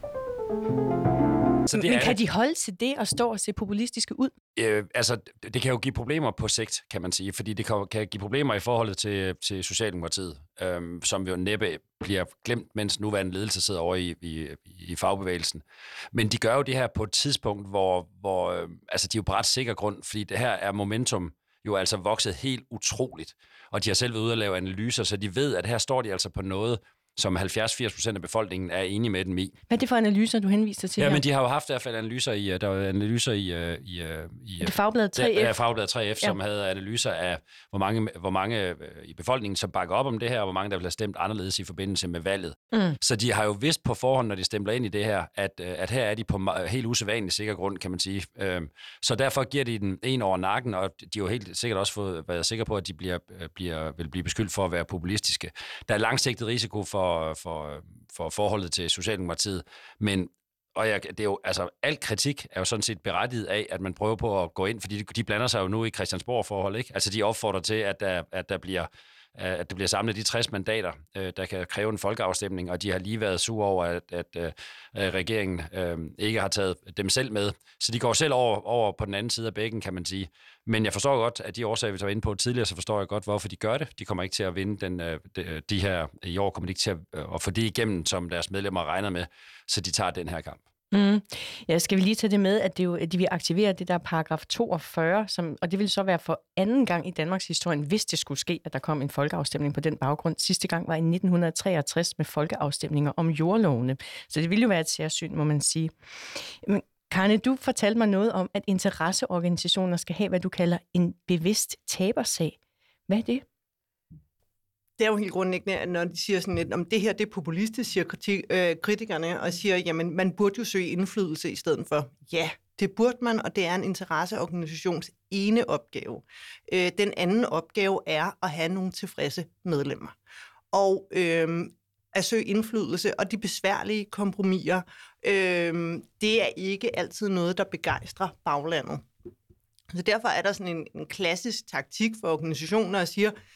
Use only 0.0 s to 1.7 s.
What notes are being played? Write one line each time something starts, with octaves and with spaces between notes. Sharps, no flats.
D5
C5
B4
A4
A3 G#4
A4
C3
G#4
F3 F4
C2 E4
D4
A3
E4
C3 F4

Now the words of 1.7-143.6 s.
Så det Men er, kan de holde til det og stå og se populistiske ud? Øh, altså, det kan jo give problemer på sigt, kan man sige, fordi det kan, kan give problemer i forholdet til, til Socialdemokratiet, øh, som jo næppe bliver glemt, mens nuværende ledelse sidder over i, i, i fagbevægelsen. Men de gør jo det her på et tidspunkt, hvor, hvor øh, altså, de er jo på ret sikker grund, fordi det her er momentum jo altså vokset helt utroligt. Og de har selv været ude og lave analyser, så de ved, at her står de altså på noget, som 70-80 procent af befolkningen er enige med dem i. Hvad er det for analyser, du henviser til Ja, her? men de har jo haft i hvert fald analyser i, øh, der var analyser i, øh, i, øh, i er det Fagbladet 3F? Ja, Fagbladet 3F, ja. som havde analyser af, hvor mange, hvor mange i befolkningen, som bakker op om det her, og hvor mange, der vil have stemt anderledes i forbindelse med valget. Mm. Så de har jo vidst på forhånd, når de stemmer ind i det her, at, at her er de på helt usædvanlig sikker grund, kan man sige. Øhm, så derfor giver de den en over nakken, og de har jo helt sikkert også fået været sikre på, at de bliver, bliver, vil blive beskyldt for at være populistiske. Der er langsigtet risiko for, for for forholdet til Socialdemokratiet. Men og jeg, det er jo, altså, al kritik er jo sådan set berettiget af, at man prøver på at gå ind, fordi de, de blander sig jo nu i Christiansborg-forhold, ikke? Altså, de opfordrer til, at der, at der bliver Øh, at det bliver samlet de 60 mandater, øh, der kan kræve en folkeafstemning, og de har lige været sure over, at, at, øh, at regeringen ikke har taget dem selv med. Så de går selv over, over på den anden side af bækken, kan man sige. Men jeg forstår godt, at de årsager, vi var inde på tidligere, så forstår jeg godt, hvorfor de gør det. De kommer ikke til at vinde den, de, de her, i år kommer de ikke til at, at få det igennem, som deres medlemmer regner med, så de tager den her kamp. Mm. Ja, skal vi lige tage det med, at, det jo, at de vil aktivere det der paragraf 42, som, og det vil så være for anden gang i Danmarks historie, hvis det skulle ske, at der kom en folkeafstemning på den baggrund. Sidste gang var i 1963 med folkeafstemninger om jordlovene. Så det ville jo være et særsyn, må man sige. Men Karne, du fortalte mig noget om, at interesseorganisationer skal have, hvad du kalder en bevidst tabersag. Hvad er det? Det er jo helt grundlæggende, når de siger sådan lidt, om det her det er populistisk, siger kritik, øh, kritikerne, og siger, jamen man burde jo søge indflydelse i stedet for. Ja, det burde man, og det er en interesseorganisations ene opgave. Øh, den anden opgave er at have nogle tilfredse medlemmer. Og øh, at søge indflydelse, og de besværlige kompromiser, øh, det er ikke altid noget, der begejstrer baglandet. Så derfor er der sådan en, en klassisk taktik for organisationer, der siger,